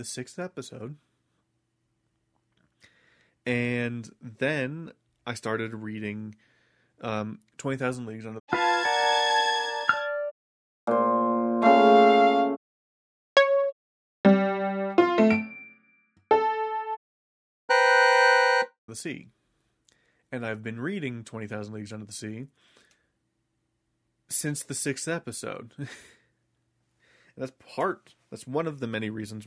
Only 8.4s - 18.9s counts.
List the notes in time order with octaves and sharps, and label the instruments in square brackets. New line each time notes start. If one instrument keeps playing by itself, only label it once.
[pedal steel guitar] F4 B4 F5 [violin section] A5 G#6
[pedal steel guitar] A#4 D5 F#5
D5 F6
[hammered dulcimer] A#2 C5
[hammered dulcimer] C#3 A3 [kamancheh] F5
[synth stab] C#5
[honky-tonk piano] G3
F4
A3
D7
A4
[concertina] B4 C5 G5 A#5 F#6